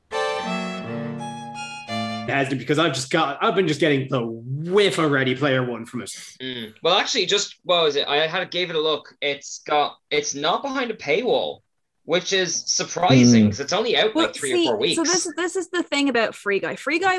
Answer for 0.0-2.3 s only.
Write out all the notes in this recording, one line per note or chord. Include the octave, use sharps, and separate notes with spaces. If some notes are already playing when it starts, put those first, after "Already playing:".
A4 C5 D5 G5 A5
F#3 A#3 E5
A#2 D3 A#3
G#5
G#5 F6
A2 D5 F5